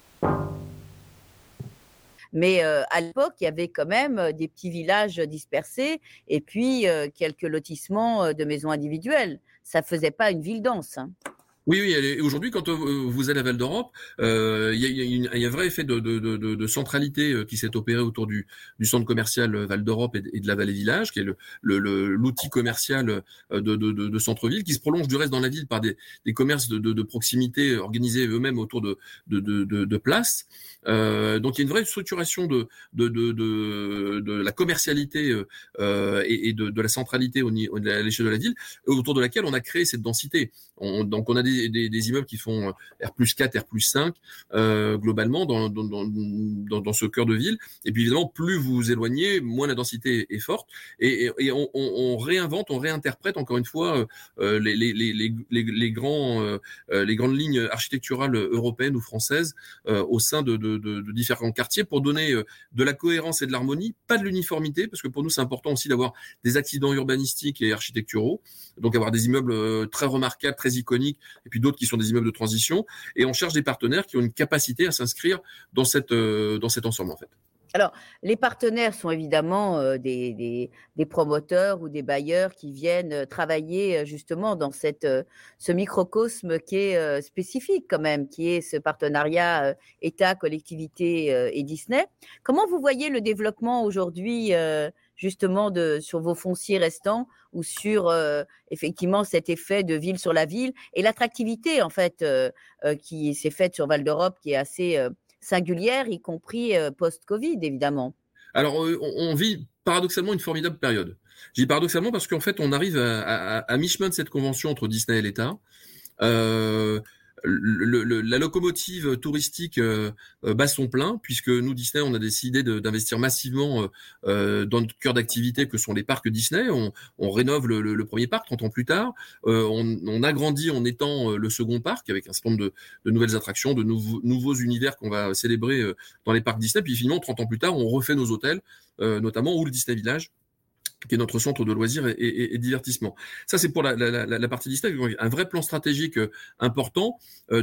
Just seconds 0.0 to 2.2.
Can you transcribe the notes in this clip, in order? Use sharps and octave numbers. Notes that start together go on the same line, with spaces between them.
G1 E2 D3 D#3 F3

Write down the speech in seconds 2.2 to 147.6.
mais à l'époque, il y avait quand même des petits villages dispersés et puis quelques lotissements de maisons individuelles. Ça faisait pas une ville dense. Hein. Oui, oui. Et aujourd'hui, quand euh, vous allez à Val d'Europe, euh, il y, a, un vrai effet de, de, de, de centralité euh, qui s'est opéré autour du, du, centre commercial Val d'Europe et, de la Vallée Village, qui est l'outil le, l'outil commercial de, centre-ville, qui se prolonge du reste dans la ville par des, des commerces de, proximité organisés eux-mêmes autour de, de, places. Euh, donc il y a une vraie structuration de, de, la commercialité euh, et, de, de la centralité au, niveau, à l'échelle de la ville, autour de laquelle on a créé cette densité. On, donc on a des des, des, des, immeubles qui font R plus 4, R plus 5 globalement dans, dans, dans, dans, ce cœur de ville. Et puis évidemment, plus vous vous éloignez, moins la densité est forte. Et, et, on, on, on, réinvente, on réinterprète encore une fois les, les, les, les, les grands, les grandes lignes architecturales européennes ou françaises au sein de, de, de, de différents quartiers pour donner de la cohérence et de l'harmonie, pas de l'uniformité, parce que pour nous c'est important aussi d'avoir des accidents urbanistiques et architecturaux, donc avoir des immeubles euh, très remarquables, très iconiques, et puis d'autres qui sont des immeubles de transition, et on cherche des partenaires qui ont une capacité à s'inscrire dans cette euh, dans cet ensemble en fait. Alors, les partenaires sont évidemment euh, des, des, des, promoteurs ou des bailleurs qui viennent euh, travailler euh, justement dans cette, ce microcosme qui est spécifique quand même, qui est ce partenariat État, collectivité et Disney. Comment vous voyez le développement aujourd'hui justement de sur vos fonciers restants ou sur effectivement cet effet de ville sur la ville et l'attractivité en fait qui s'est faite sur Val d'Europe qui est assez singulière, y compris euh, post-Covid, évidemment. Alors, euh, on, vit paradoxalement une formidable période. Dis paradoxalement parce qu'en fait, on arrive à, à, à mi-chemin de cette convention entre Disney et l'État. Euh, la locomotive touristique euh, euh, bat son plein puisque nous Disney on a décidé d'investir massivement euh, dans notre cœur d'activité que sont les parcs Disney. On, rénove le, premier parc 30 ans plus tard. on, agrandit en étant le second parc avec un certain nombre de, nouvelles attractions, de nouveaux, nouveaux univers qu'on va célébrer dans les parcs Disney. Puis finalement 30 ans plus tard, on refait nos hôtels, notamment ou le Disney Village qui est notre centre de loisirs et, et, et divertissement. Ça, c'est pour la, la, la, partie Disney, un vrai plan stratégique euh, important euh,